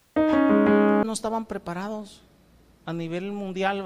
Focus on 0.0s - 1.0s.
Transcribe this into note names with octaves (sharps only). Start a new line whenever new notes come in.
D#4
C#4
G#3
G#3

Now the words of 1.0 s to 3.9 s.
no estaban preparados a nivel mundial,